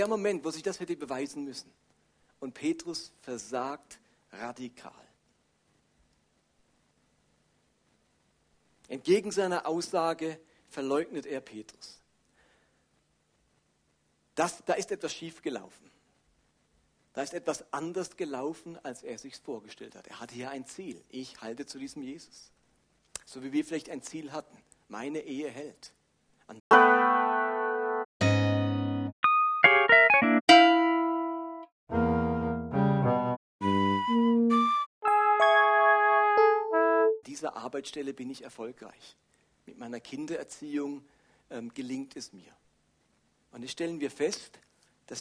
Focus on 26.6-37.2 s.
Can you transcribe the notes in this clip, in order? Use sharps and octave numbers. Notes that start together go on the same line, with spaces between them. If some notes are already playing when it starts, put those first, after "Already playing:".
A3 B3 B4 G5
G#2 B3 C#4 D#5
D#6
G4 G#4 C#5 F5
A#4 E5
C#5 G#5
A#3 D4 E4
E4 F5
E2 A#3
C#3 G3
B2
G2 B5
A#3
D6
G#4 G#5 E6
E5 C#6 G#6
A4
E4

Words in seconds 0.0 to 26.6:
der Moment, wo sich das hätte beweisen müssen. Und Petrus versagt radikal. Entgegen seiner Aussage verleugnet er Petrus. Das, da ist etwas schiefgelaufen. Da ist etwas anders gelaufen, als er sich vorgestellt hat. Er hatte hier ein Ziel. Ich halte zu diesem Jesus. So wie wir vielleicht ein Ziel hatten. Meine Ehe hält. An